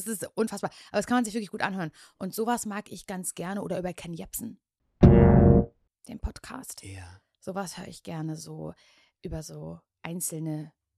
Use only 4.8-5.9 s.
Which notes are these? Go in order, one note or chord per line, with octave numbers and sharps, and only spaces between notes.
F1 C#2 F#2 A#2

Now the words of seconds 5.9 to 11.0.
den Podcast. ja. Sowas höre ich gerne so über so einzelne